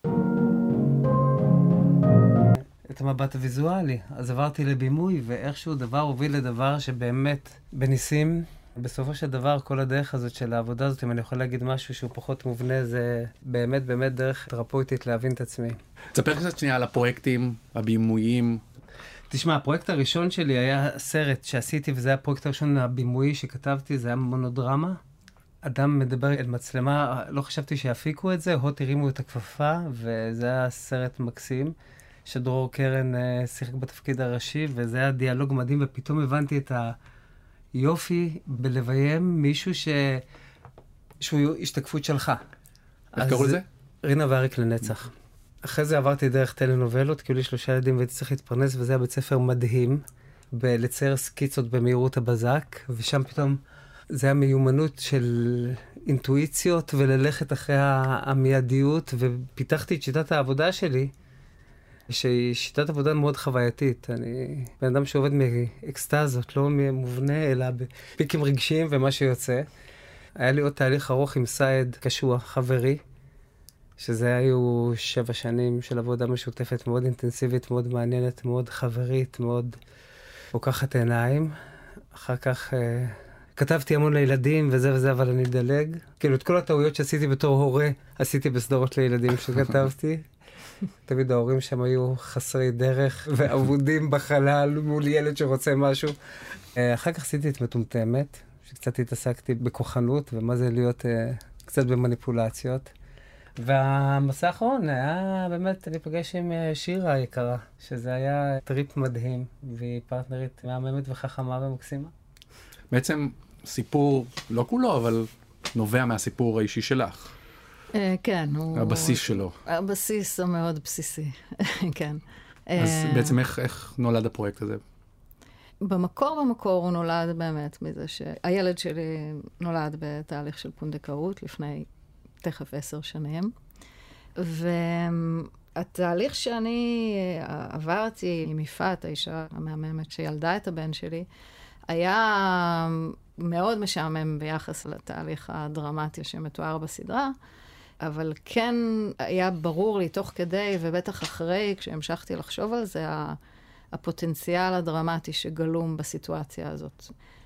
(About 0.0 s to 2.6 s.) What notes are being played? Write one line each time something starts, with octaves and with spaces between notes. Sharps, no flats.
D#3 F#3 A#3 A#4
D#3 F#3 A#3
C#3 G#3
C#3 G#3 C5
C#3 F3 G#3
C#3 F3 G#3
A#2 F#3 A#3 D#5
A#2 F#3 A#3 F5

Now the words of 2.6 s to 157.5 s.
את המבט הוויזואלי. אז עברתי לבימוי, ואיכשהו דבר הוביל לדבר שבאמת, בניסים, בסופו של דבר, כל הדרך הזאת של העבודה הזאת, אם אני יכול להגיד משהו שהוא פחות מובנה, זה באמת באמת דרך תרפויטית להבין את עצמי. תספר קצת שנייה על הפרויקטים הבימויים. תשמע, הפרויקט הראשון שלי היה סרט שעשיתי, וזה היה הפרויקט הראשון הבימויי שכתבתי, זה היה מונודרמה. אדם מדבר אל מצלמה, לא חשבתי שיפיקו את זה, הוט הרימו את הכפפה, וזה היה סרט מקסים, שדרור קרן uh, שיחק בתפקיד הראשי, וזה היה דיאלוג מדהים, ופתאום הבנתי את היופי בלביים מישהו ש... שהוא השתקפות שלך. איך קראו לזה? רינה ואריק לנצח. אחרי זה עברתי דרך טלנובלות, כי היו לי שלושה ילדים והייתי צריך להתפרנס, וזה היה בית ספר מדהים, בלצייר סקיצות במהירות הבזק, ושם פתאום... זה המיומנות של אינטואיציות וללכת אחרי המיידיות, ופיתחתי את שיטת העבודה שלי, שהיא שיטת עבודה מאוד חווייתית. אני בן אדם שעובד מאקסטזות, לא מובנה, אלא בפיקים רגשיים ומה שיוצא. היה לי עוד תהליך ארוך עם סייד קשוח, חברי, שזה היו שבע שנים של עבודה משותפת מאוד אינטנסיבית, מאוד מעניינת, מאוד חברית, מאוד פוקחת עיניים. אחר כך... כתבתי המון לילדים וזה וזה, אבל אני אדלג. כאילו, את כל הטעויות שעשיתי בתור הורה, עשיתי בסדרות לילדים שכתבתי. תמיד ההורים שם היו חסרי דרך ואבודים בחלל מול ילד שרוצה משהו. אחר כך עשיתי את מטומטמת, שקצת התעסקתי בכוחנות ומה זה להיות uh, קצת במניפולציות. והמסע האחרון היה באמת להיפגש עם שירה היקרה, שזה היה טריפ מדהים, והיא פרטנרית מהממת וחכמה ומקסימה. בעצם סיפור, לא כולו, אבל נובע מהסיפור האישי שלך. כן, הוא... הבסיס שלו. הבסיס המאוד בסיסי, כן. אז בעצם איך, איך נולד הפרויקט הזה? במקור במקור הוא נולד באמת מזה שהילד שלי נולד בתהליך של פונדקאות לפני תכף עשר שנים. והתהליך שאני עברתי עם יפעת, האישה המהממת שילדה את הבן שלי, היה מאוד משעמם ביחס לתהליך הדרמטי שמתואר בסדרה, אבל כן היה ברור לי תוך כדי, ובטח אחרי, כשהמשכתי לחשוב על זה, הפוטנציאל הדרמטי שגלום בסיטואציה הזאת.